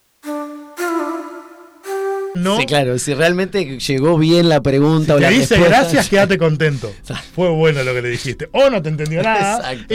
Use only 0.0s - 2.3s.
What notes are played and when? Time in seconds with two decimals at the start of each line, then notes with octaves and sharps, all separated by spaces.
0.24 D4
0.78 F4
0.89 E4
0.99 D4
1.09 E4
1.85 G4